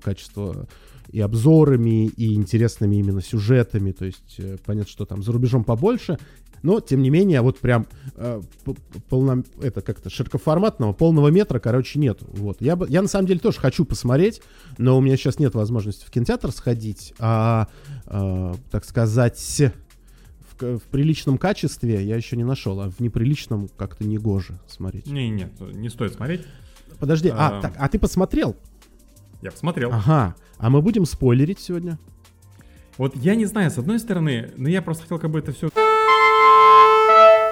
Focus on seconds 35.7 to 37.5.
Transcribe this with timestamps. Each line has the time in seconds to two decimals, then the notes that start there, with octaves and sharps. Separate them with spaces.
35.77 A4
36.08 C6
37.08 E5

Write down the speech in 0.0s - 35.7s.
качества и обзорами, и интересными именно сюжетами. То есть, э, понятно, что там за рубежом побольше. Но, тем не менее, вот прям э, полно, это как-то широкоформатного, полного метра, короче, нет. Вот. Я, бы, я на самом деле тоже хочу посмотреть, но у меня сейчас нет возможности в кинотеатр сходить, а, э, так сказать, в, в приличном качестве я еще не нашел, а в неприличном как-то не гоже смотреть. Не, нет, не стоит смотреть. Подожди, а, А. так, а ты посмотрел? Я посмотрел. Ага. А мы будем спойлерить сегодня? Вот я не знаю, с одной стороны, но я просто хотел как бы это все